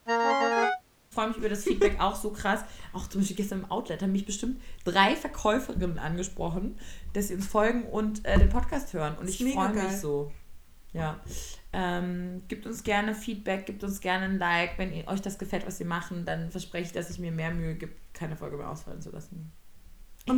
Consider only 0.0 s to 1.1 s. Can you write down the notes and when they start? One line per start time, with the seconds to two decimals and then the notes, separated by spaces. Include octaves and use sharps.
0.08 A#3 A#5
0.19 C#4 A#5
0.29 C6
0.40 A#3 A#5
0.51 G#5
0.56 G#4
0.62 F#5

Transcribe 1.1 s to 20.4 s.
freue mich über das Feedback auch so krass. Auch zum Beispiel gestern im Outlet haben mich bestimmt drei Verkäuferinnen angesprochen, dass sie uns folgen und äh, den Podcast hören. Und ich freue mich so. Ja. Ähm, gibt uns gerne Feedback, gibt uns gerne ein Like. Wenn ihr, euch das gefällt, was wir machen, dann verspreche ich, dass ich mir mehr Mühe gebe, keine Folge mehr ausfallen zu lassen. Und